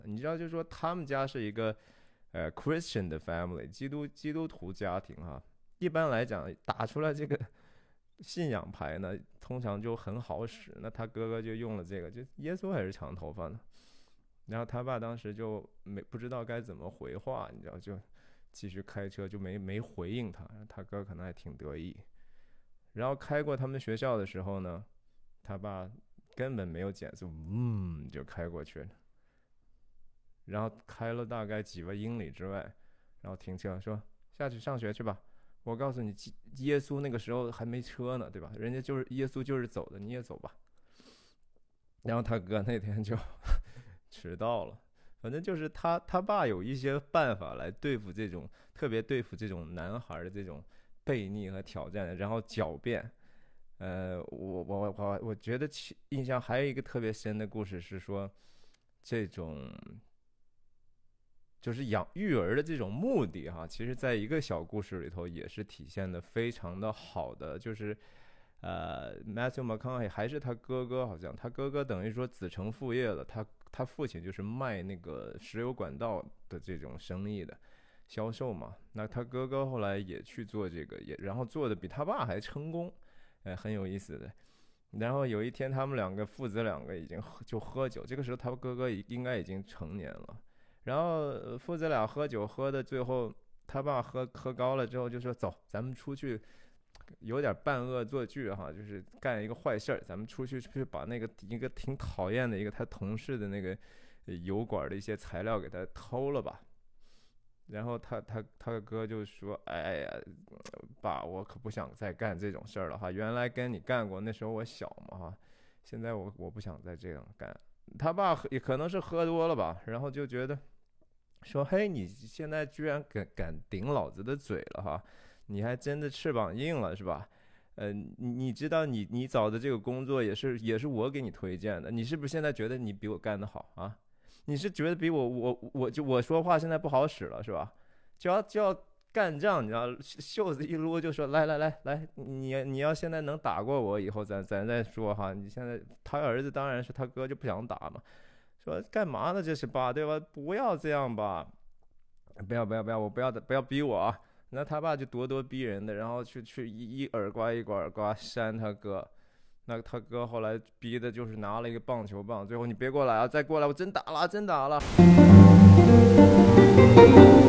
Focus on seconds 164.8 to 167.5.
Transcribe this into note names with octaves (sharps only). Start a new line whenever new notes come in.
F3 F4
D4
G2
D4
G2
F4
A#3
G3 D4
F4
A#2
D4 G4
A#2 G4 C5
F4 A#4
C4
D4 G4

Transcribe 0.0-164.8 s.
你知道，就是说他们家是一个 呃 Christian 的 family，基督基督徒家庭哈。” 一般来讲，打出来这个信仰牌呢，通常就很好使。那他哥哥就用了这个，就耶稣还是长头发呢。然后他爸当时就没不知道该怎么回话，你知道，就继续开车，就没没回应他。他哥可能还挺得意。然后开过他们学校的时候呢，他爸根本没有减速，嗯，就开过去了。然后开了大概几个英里之外，然后停车说：“下去上学去吧。”我告诉你，耶稣那个时候还没车呢，对吧？人家就是耶稣，就是走的，你也走吧。然后他哥那天就迟到了。反正就是他他爸有一些办法来对付这种特别对付这种男孩的这种悖逆和挑战，然后狡辩。呃，我我我我觉得印象还有一个特别深的故事是说，这种就是养育儿的这种目的哈，其实在一个小故事里头也是体现的非常的好的，就是 呃，Matthew McConaughey 还是他哥哥，好像他哥哥等于说子承父业了，他他父亲就是卖那个石油管道的这种生意的 销售嘛，那他哥哥后来也去做这个，也然后做的比他爸还成功。哎，很有意思的。然后有一天，他们两个父子两个已经喝就喝酒，这个时候他哥哥应该已经成年了。然后父子俩喝酒喝的最后，他爸喝喝高了之后就说：“走，咱们出去，有点半恶作剧哈，就是干一个坏事儿，咱们出去去把那个一个挺讨厌的一个他同事的那个油管的一些材料给他偷了吧。”然后他他他哥就说：“哎呀，爸，我可不想再干这种事儿了哈。原来跟你干过，那时候我小嘛哈。现在我我不想再这样干。”他爸也可能是喝多了吧，然后就觉得说：“嘿，你现在居然敢敢顶老子的嘴了哈！你还真的翅膀硬了是吧？呃，你你知道你你找的这个工作也是也是我给你推荐的，你是不是现在觉得你比我干得好啊？”你是觉得比我我我就我说话现在不好使了是吧？就要就要干仗，你知道袖子一撸就说来来来来，你你要现在能打过我，以后咱咱再说哈。你现在他儿子当然是他哥就不想打嘛，说干嘛呢这是爸对吧？不要这样吧，不要不要不要，我不要的不要逼我啊！那他爸就咄咄逼人的，然后去去一一耳刮一刮耳刮扇他哥。那他哥后来逼的就是拿了一个棒球棒，最后你别过来啊，再过来我真打了，真打了。